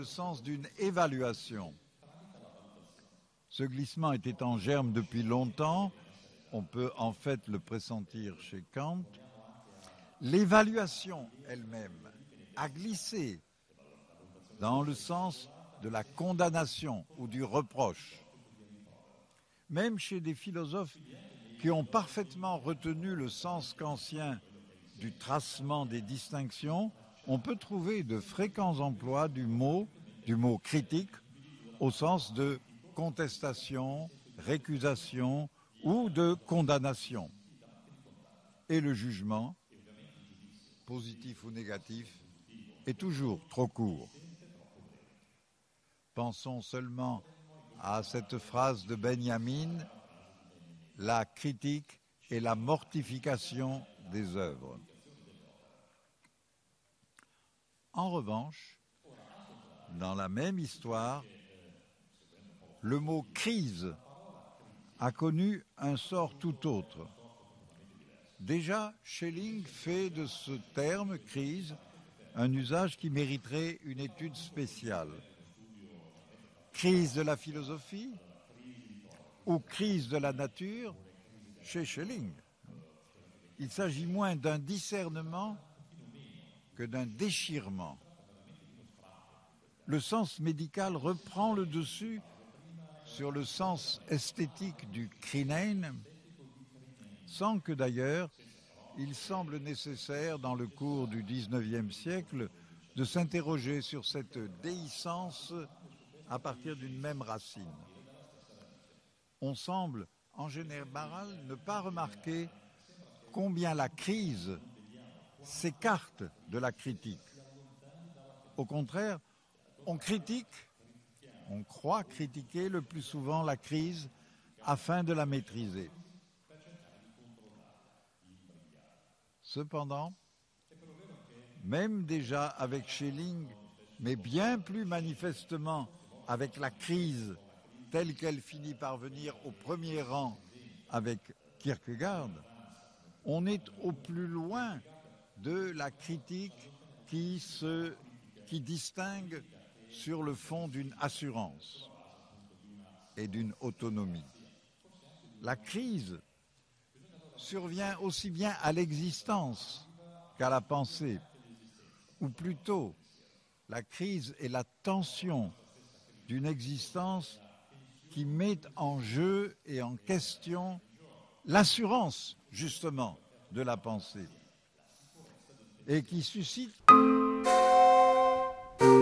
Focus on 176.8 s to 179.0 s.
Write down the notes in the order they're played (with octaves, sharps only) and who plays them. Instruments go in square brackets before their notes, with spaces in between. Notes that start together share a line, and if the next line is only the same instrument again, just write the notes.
[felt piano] A3 C4 [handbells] D#6
[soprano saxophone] C5 [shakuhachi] F#5
[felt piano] C3 [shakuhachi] G4 [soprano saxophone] A#4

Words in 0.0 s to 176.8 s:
sens d'une évaluation. Ce glissement était en germe depuis longtemps on peut en fait le pressentir chez Kant, l'évaluation elle-même a glissé dans le sens de la condamnation ou du reproche. Même chez des philosophes qui ont parfaitement retenu le sens kantien du tracement des distinctions, on peut trouver de fréquents emplois du mot, du mot critique, au sens de contestation, récusation, ou de condamnation. Et le jugement, positif ou négatif, est toujours trop court. Pensons seulement à cette phrase de Benjamin, la critique et la mortification des œuvres. En revanche, dans la même histoire, le mot crise a connu un sort tout autre. Déjà, Schelling fait de ce terme crise un usage qui mériterait une étude spéciale. Crise de la philosophie ou crise de la nature chez Schelling. Il s'agit moins d'un discernement que d'un déchirement. Le sens médical reprend le dessus sur le sens esthétique du crinen, sans que d'ailleurs il semble nécessaire dans le cours du XIXe siècle de s'interroger sur cette déhiscence à partir d'une même racine. On semble en général ne pas remarquer combien la crise s'écarte de la critique. Au contraire, on critique On croit critiquer le plus souvent la crise afin de la maîtriser. Cependant, même déjà avec Schelling, mais bien plus manifestement avec la crise telle qu'elle finit par venir au premier rang avec Kierkegaard, on est au plus loin de la critique qui, se, distingue sur le fond d'une assurance et d'une autonomie. La crise survient aussi bien à l'existence qu'à la pensée, ou plutôt la crise est la tension d'une existence qui met en jeu et en question l'assurance, justement, de la pensée, et qui suscite